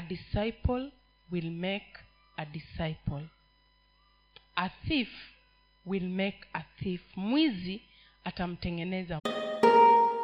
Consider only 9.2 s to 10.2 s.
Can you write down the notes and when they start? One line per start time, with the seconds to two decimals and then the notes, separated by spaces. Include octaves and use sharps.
9.25 D#5
9.63 A#4